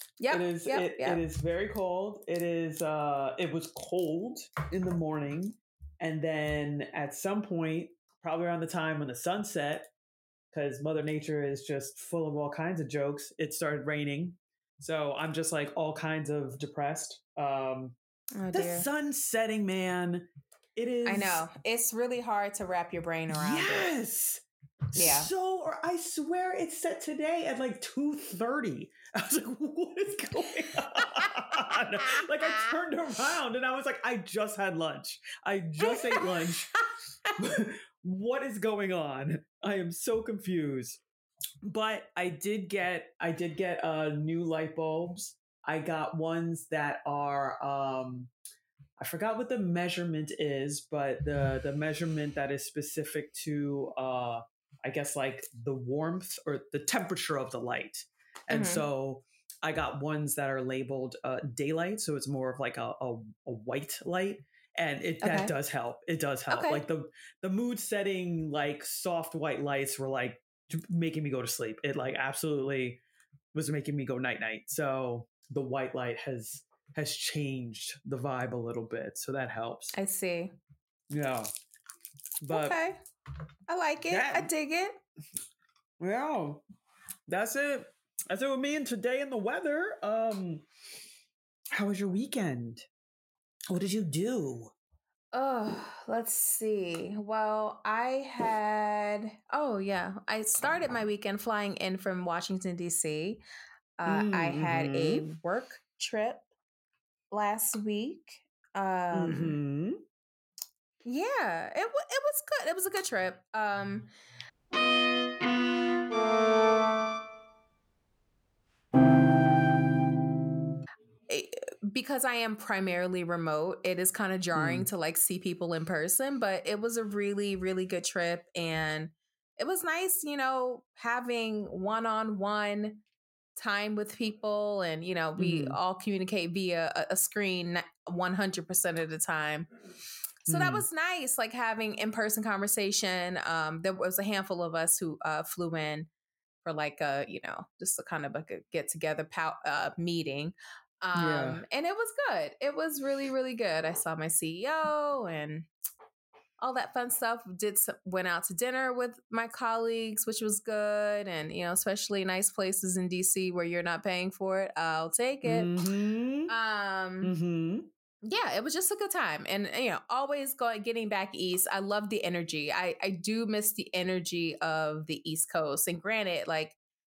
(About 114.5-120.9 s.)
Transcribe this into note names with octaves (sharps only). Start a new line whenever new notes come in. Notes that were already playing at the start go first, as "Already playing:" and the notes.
B3 F4 D#5
B3 F4
A3 A#3 A4 D6
C3 D#3 C4 E4 G5